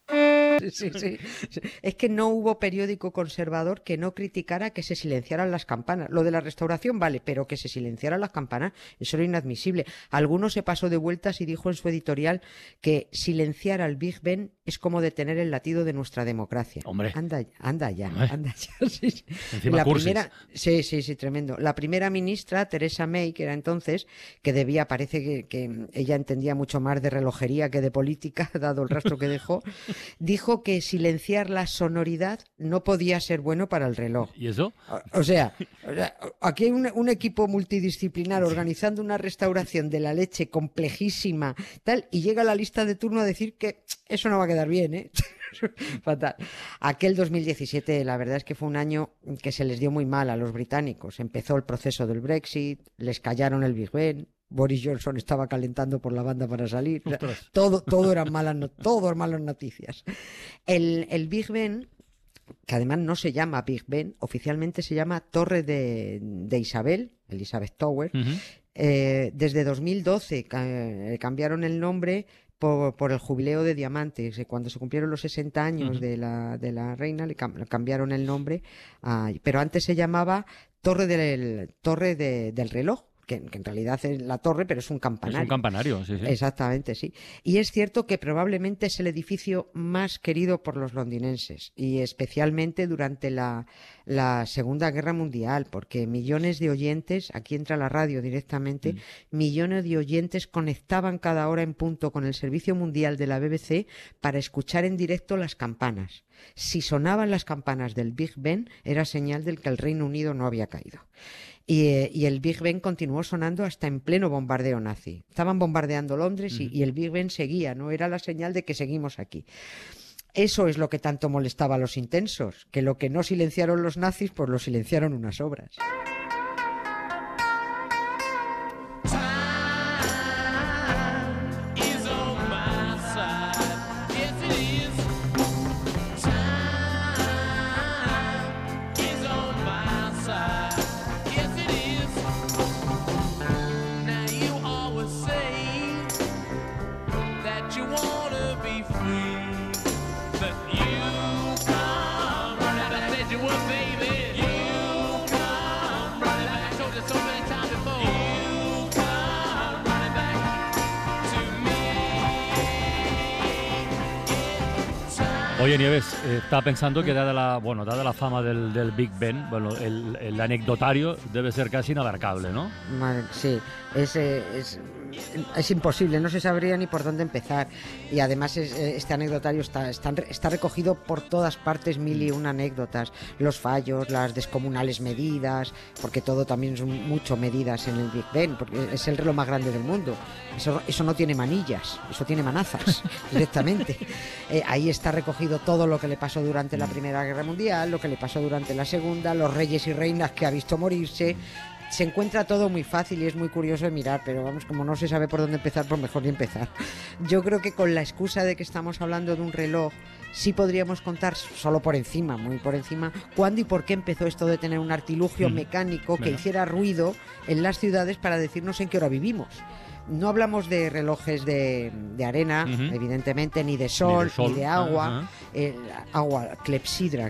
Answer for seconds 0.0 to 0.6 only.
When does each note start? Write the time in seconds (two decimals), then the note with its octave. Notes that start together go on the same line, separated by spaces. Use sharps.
0.12 D4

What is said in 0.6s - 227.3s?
sí, sí, sí. Es que no hubo periódico conservador que no criticara que se silenciaran las campanas. Lo de la restauración vale, pero que se silenciaran las campanas, eso era inadmisible. Alguno se pasó de vueltas y dijo en su editorial que silenciar al Big Ben es como detener el latido de nuestra democracia. Hombre. Anda, anda ya, Hombre. anda ya. sí, sí. Encima la cursis. primera, Sí, sí, sí, tremendo. La primera ministra, Teresa May, que era entonces, que debía, parece que, que ella entendía mucho más de relojería que de política, dado el rastro que dejó, dijo que silenciar la sonoridad no podía ser bueno para el reloj. ¿Y eso? O- O sea, o sea, aquí hay un, un equipo multidisciplinar organizando una restauración de la leche complejísima, tal, y llega la lista de turno a decir que eso no va a quedar bien, ¿eh? Fatal. Aquel 2017, la verdad es que fue un año que se les dio muy mal a los británicos. Empezó el proceso del Brexit, les callaron el Big Ben. Boris Johnson estaba calentando por la banda para salir. O sea, Ostras. todo, todo eran malas, no- todo eran malas noticias. El, el Big Ben que además no se llama Big Ben, oficialmente se llama Torre de, de Isabel, Elizabeth Tower. Eh, desde 2012 ca- eh, cambiaron el nombre por, por el jubileo de diamantes. Eh, Cuando se cumplieron los 60 años de, la, de la reina, le cam- le cambiaron el nombre. a- pero antes se llamaba Torre del, Torre de- del Reloj, que, que en realidad es la torre, pero es un Es campanario. un campanario, sí, sí. Exactamente, sí. Y es cierto que probablemente es el edificio más querido por los londinenses y especialmente durante la, la Segunda Guerra Mundial, porque millones de oyentes, aquí entra la radio directamente, millones de oyentes conectaban cada hora en punto con el Servicio Mundial de la BBC para escuchar en directo las campanas. Si sonaban las campanas del Big Ben, era señal del que el Reino Unido no había caído. Y, eh, y el Big Ben continuó sonando hasta en pleno bombardeo nazi. Estaban bombardeando Londres y, y el Big Ben seguía, ¿no? Era la señal de que seguimos aquí. Eso es lo que tanto molestaba a los intensos, que lo que no silenciaron los nazis, pues lo silenciaron unas obras. Oye, Nieves, eh, estaba pensando que dada la, bueno, dada la fama del, del Big Ben, bueno, el, anecdotario debe ser casi inabarcable, ¿no? Sí, Es, es, es imposible, no se sabría ni por dónde empezar. Y además es- eh, este anecdotario está, está, está recogido por todas partes, mil y una anécdotas. Los fallos, las descomunales medidas, porque todo también son mucho medidas en el Big Ben, porque es el reloj más grande del mundo. Eso, eso no tiene manillas, eso tiene manazas directamente. Eh, ahí está recogido todo lo que le pasó durante la Primera Guerra Mundial, lo que le pasó durante la Segunda, los reyes y reinas que ha visto morirse. Se encuentra todo muy fácil y es muy curioso de mirar, pero vamos, como no se sabe por dónde empezar, pues mejor ni empezar. Yo creo que con la excusa de que estamos hablando de un reloj, sí podríamos contar solo por encima, muy por encima, cuándo y por qué empezó esto de tener un artilugio Mm, mecánico que hiciera ruido en las ciudades para decirnos en qué hora vivimos. No hablamos de relojes de, de arena, evidentemente, ni de sol, ni de, sol, agua. Eh, agua, clepsidra,